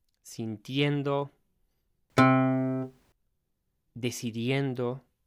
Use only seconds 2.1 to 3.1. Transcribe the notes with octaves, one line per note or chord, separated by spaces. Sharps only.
C3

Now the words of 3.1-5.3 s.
decidiendo